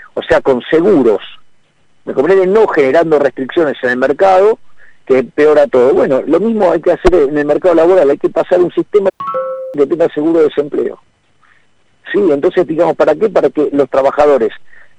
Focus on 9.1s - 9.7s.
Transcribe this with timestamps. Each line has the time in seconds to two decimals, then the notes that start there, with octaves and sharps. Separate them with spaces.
9.20 C#6
9.27 E6
9.34 C5